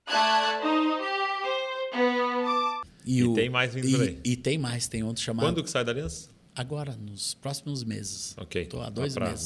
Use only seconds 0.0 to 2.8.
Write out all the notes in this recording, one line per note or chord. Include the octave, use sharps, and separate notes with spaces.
A3 D5 A5 F#6 G#6
D#4 C5
G4
C5
B3
A5 D6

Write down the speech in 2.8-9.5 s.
E tem mais vindo e, aí? E tem mais, tem outro chamado... Quando que sai da aliança? Agora, nos próximos meses. Ok. Estou há Lá dois meses.